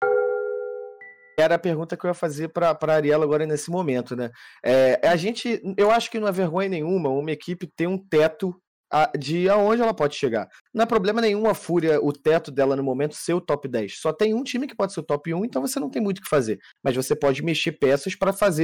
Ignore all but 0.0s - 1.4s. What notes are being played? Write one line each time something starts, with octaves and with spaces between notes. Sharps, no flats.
G#4 B4 G5 F6
B6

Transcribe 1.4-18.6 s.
era a pergunta que eu ia fazer para a Ariela agora nesse momento, né? É, a gente, eu acho que não é vergonha nenhuma uma equipe ter um teto a- de aonde ela pode chegar. Não é problema nenhum a Fúria, o teto dela no momento ser o top 10. Só tem um time que pode ser o top 1, então você não tem muito o que fazer. Mas você pode mexer peças para fazer